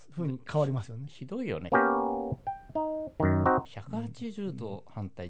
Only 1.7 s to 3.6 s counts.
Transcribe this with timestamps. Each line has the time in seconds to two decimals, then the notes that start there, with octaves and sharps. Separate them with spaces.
1.72 A#3 B3 C#4 G4 A#4
2.47 G5
2.75 D#4
3.20 F#2 D#3
3.46 C4 D#4 F#4 D#5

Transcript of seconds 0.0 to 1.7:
ふうに変わりますよね。ひどいよね。